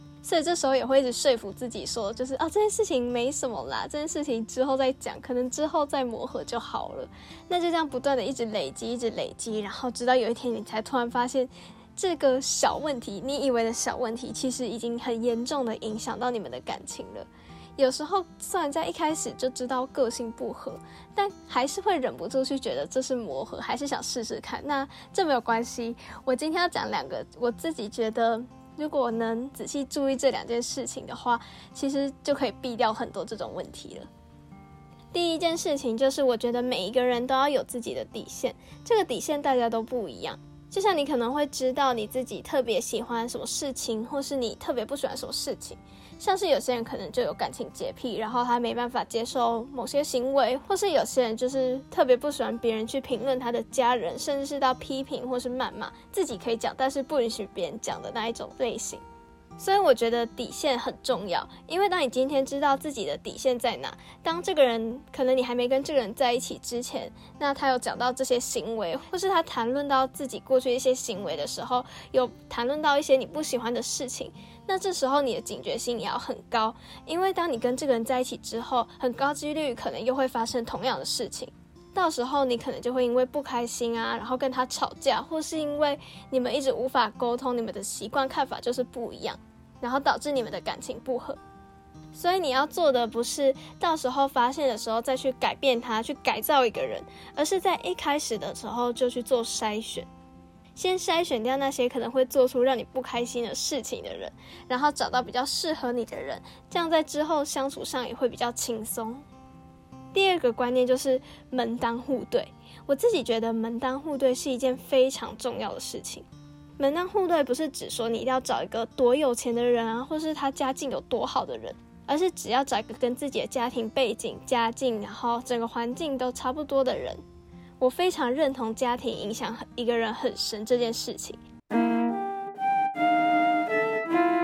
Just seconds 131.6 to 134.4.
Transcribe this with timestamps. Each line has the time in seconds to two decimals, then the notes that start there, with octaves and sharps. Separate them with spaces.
131.70 A#3 E4
132.10 G4
132.58 G5
132.96 D#4 F5
133.70 A4 E5
134.07 E4 F4